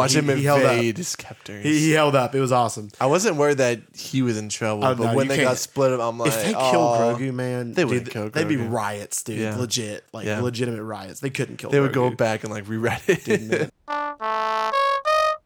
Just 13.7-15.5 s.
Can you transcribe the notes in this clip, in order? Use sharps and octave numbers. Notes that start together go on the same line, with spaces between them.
D4
A3
C#5
D#5